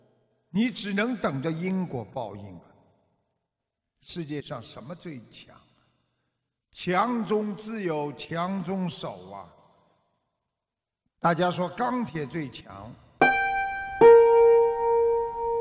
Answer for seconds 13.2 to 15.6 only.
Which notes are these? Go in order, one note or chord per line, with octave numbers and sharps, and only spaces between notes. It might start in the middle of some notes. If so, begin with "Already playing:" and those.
G5
A#4